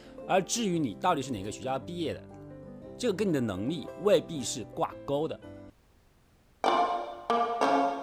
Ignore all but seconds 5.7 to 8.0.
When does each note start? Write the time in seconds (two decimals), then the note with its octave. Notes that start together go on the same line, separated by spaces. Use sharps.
6.64 F4 D5 G5
7.30 A#3
7.61 F3 C#4 C#5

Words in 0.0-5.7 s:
而至于你到底是哪个学校毕业的，这个跟你的能力未必是挂钩的。